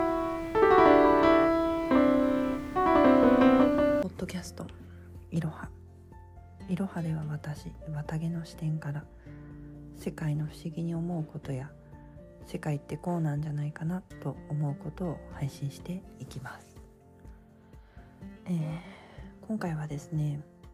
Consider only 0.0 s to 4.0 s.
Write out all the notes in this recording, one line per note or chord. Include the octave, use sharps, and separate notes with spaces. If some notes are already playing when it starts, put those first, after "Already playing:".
Already playing: E4 F#4
A4
G4
F#4
E4
D4
E4
E4
C4
D4
F#4
E4
D4
C4
B3
C4
D4
D4